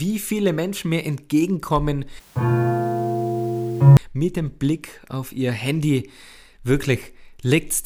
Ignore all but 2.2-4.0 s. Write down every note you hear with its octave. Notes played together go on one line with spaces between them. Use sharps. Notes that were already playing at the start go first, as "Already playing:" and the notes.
B2 A3 F4
C#3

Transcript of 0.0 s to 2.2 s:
wie viele Menschen mir entgegenkommen